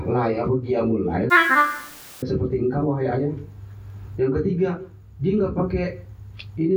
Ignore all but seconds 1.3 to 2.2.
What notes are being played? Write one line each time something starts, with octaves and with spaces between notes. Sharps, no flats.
F4
E4
C4
D4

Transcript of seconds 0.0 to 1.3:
lay atau qiyamul lail